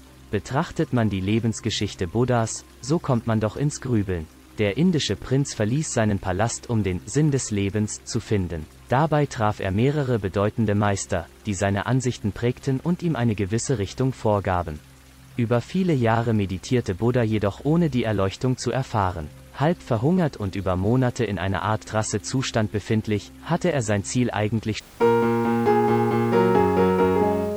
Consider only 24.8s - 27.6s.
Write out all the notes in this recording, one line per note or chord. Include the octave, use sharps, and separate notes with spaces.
A#2 A#4
A#2
A#2
A#2 G#4
A#2
A#2
F#3 A#4
F#2 G#4
F#3 A#4
F#2 A#4
G#4
G#3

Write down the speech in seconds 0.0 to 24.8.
Betrachtet man die Lebensgeschichte Buddhas, so kommt man doch ins Grübeln. Der indische Prinz verließ seinen Palast, um den Sinn des Lebens zu finden. Dabei traf er mehrere bedeutende Meister, die seine Ansichten prägten und ihm eine gewisse Richtung vorgaben. Über viele Jahre meditierte Buddha jedoch ohne die Erleuchtung zu erfahren. Halb verhungert und über Monate in einer Art Trassezustand befindlich, hatte er sein Ziel eigentlich